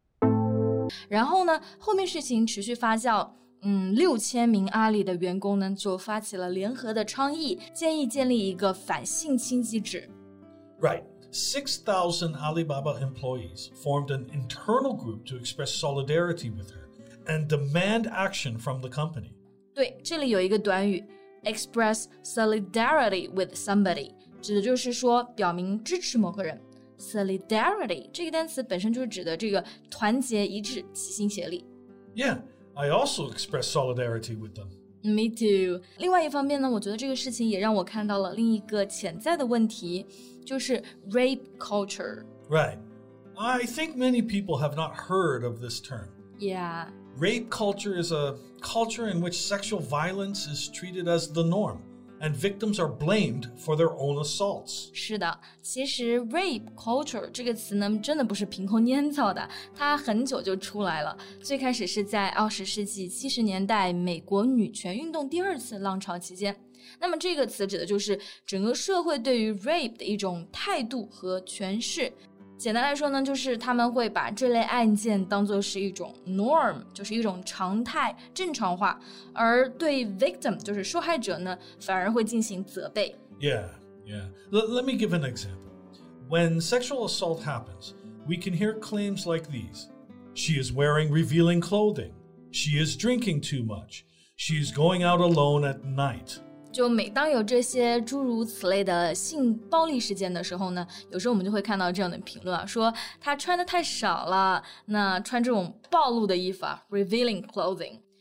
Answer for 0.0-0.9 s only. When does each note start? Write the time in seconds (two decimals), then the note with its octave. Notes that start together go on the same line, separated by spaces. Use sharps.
0.22 A2 A3 C4 A4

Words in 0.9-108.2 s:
然后呢，后面事情持续发酵，嗯，六千名阿里的员工呢就发起了联合的倡议，建议建立一个反性侵机制。Right. 6,000 Alibaba employees formed an internal group to express solidarity with her and demand action from the company. 对，这里有一个短语，express solidarity with somebody，指的就是说表明支持某个人。Solidarity 这个单词本身就是指的这个团结一致、齐心协力。Yeah, I also express solidarity with them. Me too。另外一方面呢，我觉得这个事情也让我看到了另一个潜在的问题，就是 rape culture。Right. I think many people have not heard of this term. Yeah. Rape culture is a culture in which sexual violence is treated as the norm And victims are blamed for their own assaults. 是的，其实 rape culture 这个词呢，真的不是凭空捏造的，它很久就出来了。最开始是在二十世纪七十年代美国女权运动第二次浪潮期间。那么这个词指的就是整个社会对于 rape 的一种态度和诠释。简单来说呢，就是他们会把这类案件当做是一种 norm，就是一种常态、正常化，而对 victim，就是受害者呢，反而会进行责备。Yeah, yeah. L- let me give an example. When sexual assault happens, we can hear claims like these She is wearing revealing clothing. She is drinking too much. She is going out alone at night. 就每当有这些诸如此类的性暴力事件的时候呢，有时候我们就会看到这样的评论啊，说她穿的太少了，那穿这种暴露的衣服啊，revealing clothing，